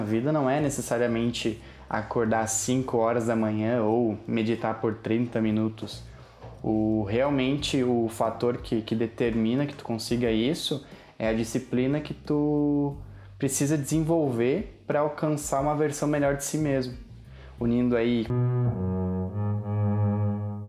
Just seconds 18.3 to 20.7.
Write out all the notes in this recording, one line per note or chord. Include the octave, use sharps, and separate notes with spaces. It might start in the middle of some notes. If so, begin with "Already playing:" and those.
Already playing: B2
F#2
G#2
G#2